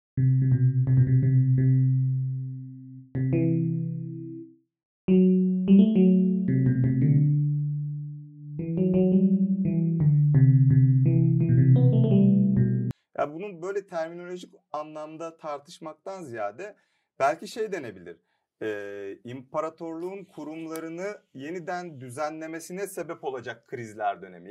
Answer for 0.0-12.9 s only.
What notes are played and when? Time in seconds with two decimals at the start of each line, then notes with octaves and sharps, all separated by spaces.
0.17 C3
0.42 C3
0.52 B2
0.87 C3
0.97 B2
1.07 C3
1.23 C3
1.58 C3
3.15 C3
3.33 E3
5.08 F#3
5.68 G3
5.79 A3
5.96 F#3
6.48 C3
6.66 B2
6.84 C3
7.02 D3
8.59 E3
8.77 F#3
8.94 F#3
9.12 G3
9.65 E3
10.00 D3
10.35 C3
10.70 C3
11.06 E3
11.40 E3
11.49 B2
11.58 C3
11.76 B3
11.93 A3
12.04 A3
12.11 G3
12.57 B2